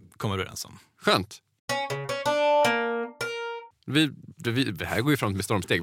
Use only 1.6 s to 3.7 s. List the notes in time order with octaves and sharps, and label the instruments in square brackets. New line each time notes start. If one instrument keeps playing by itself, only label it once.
[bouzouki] C#4
C#3
C#4
D4
A#3
A#4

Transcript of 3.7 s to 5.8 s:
Vi, vi, det här går ju fram med stormsteg.